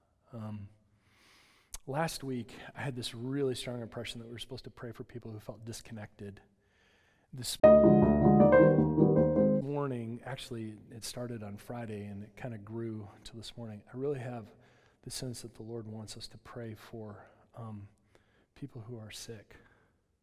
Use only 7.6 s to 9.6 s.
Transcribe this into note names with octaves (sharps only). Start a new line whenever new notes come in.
D2 D#5
D3 F3 G#3
D2
D3 F3 G#3
D#2 D5
C5
D#3 G3 B3
D#2
D#3 G3 B3
D#2 C5
D#3 G#3 C4 C5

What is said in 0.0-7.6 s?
Um, Last week, I had this really strong impression that we were supposed to pray for people who felt disconnected. This